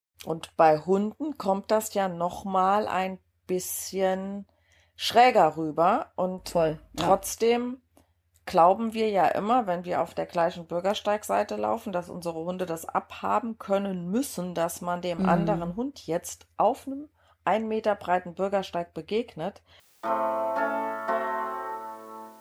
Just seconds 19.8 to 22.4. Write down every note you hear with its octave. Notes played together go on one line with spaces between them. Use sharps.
A2 A3 C4
A3 C#4 A4
A3 C4 F#4